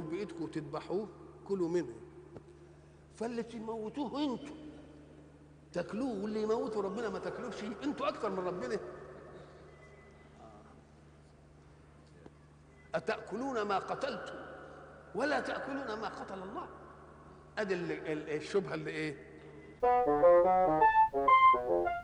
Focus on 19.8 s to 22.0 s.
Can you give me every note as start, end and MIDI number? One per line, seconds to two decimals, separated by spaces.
19.83 20.00 59
20.06 20.21 50
20.22 20.38 53
20.44 20.66 54
20.67 20.80 51
20.80 21.02 81
21.14 21.23 49
21.28 21.53 84
21.54 21.66 47
21.69 21.81 41
21.85 21.97 77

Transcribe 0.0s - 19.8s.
بإيدكم وتذبحوه كلوا منه. فاللي تموتوه أنتوا تاكلوه واللي يموتوا ربنا ما تاكلوش أنتوا أكثر من ربنا. أتأكلون ما قتلتم؟ ولا تأكلون ما قتل الله. أدي الشبهة اللي إيه؟